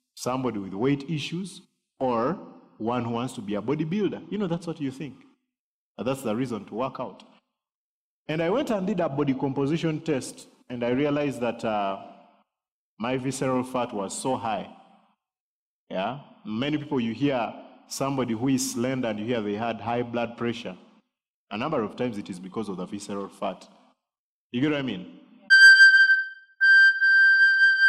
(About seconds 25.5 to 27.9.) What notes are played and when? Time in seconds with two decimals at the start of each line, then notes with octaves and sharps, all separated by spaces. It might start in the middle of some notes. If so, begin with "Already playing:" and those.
Already playing: G6
26.61 G6
27.00 G6